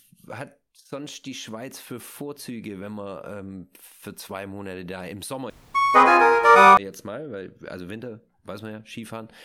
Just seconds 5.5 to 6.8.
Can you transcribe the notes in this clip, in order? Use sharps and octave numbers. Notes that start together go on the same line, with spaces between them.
C#6
C4 G#4 B4 D#5
F4 G#5
A#4
A#4 D5
G3 F#5 D6 D#6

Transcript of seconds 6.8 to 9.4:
jetzt mal, weil also Winter weiß man ja, Skifahren.